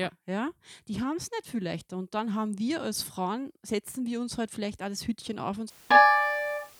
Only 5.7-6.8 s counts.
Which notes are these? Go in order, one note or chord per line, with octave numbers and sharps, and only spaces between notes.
D5 G#5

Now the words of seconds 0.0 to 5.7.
Ja. Ja? Die haben es nicht viel leichter. Und dann haben wir als Frauen, setzen wir uns halt vielleicht das Hütchen auf und